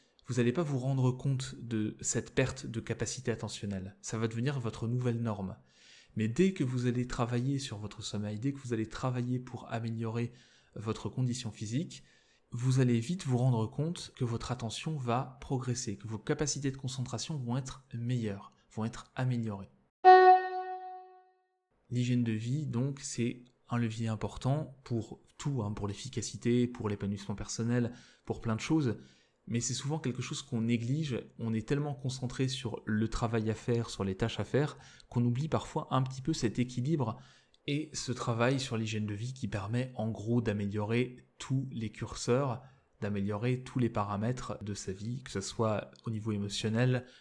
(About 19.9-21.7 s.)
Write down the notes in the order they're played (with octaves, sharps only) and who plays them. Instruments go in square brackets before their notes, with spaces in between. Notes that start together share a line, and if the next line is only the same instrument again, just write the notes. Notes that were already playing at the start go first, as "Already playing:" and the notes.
[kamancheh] F#4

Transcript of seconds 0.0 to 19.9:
vous n'allez pas vous rendre compte de cette perte de capacité attentionnelle. Ça va devenir votre nouvelle norme. Mais dès que vous allez travailler sur votre sommeil, dès que vous allez travailler pour améliorer votre condition physique, vous allez vite vous rendre compte que votre attention va progresser, que vos capacités de concentration vont être meilleures, vont être améliorées.